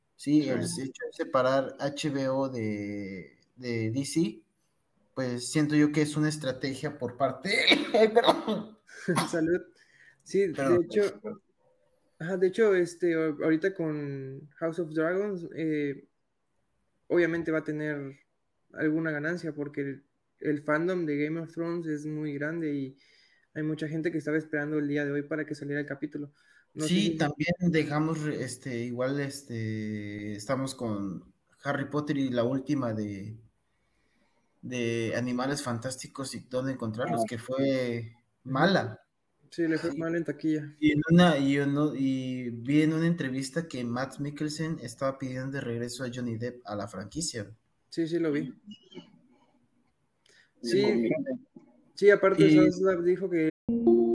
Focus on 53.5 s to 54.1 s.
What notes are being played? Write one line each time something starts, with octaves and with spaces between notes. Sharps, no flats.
A#3
F4